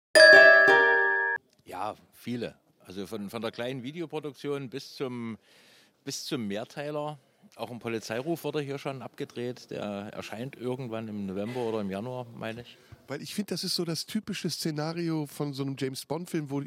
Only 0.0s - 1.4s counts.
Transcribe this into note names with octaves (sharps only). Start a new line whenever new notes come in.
E4 D5 D#5 G#6 A6
G4 C#5 E5
G4 A#4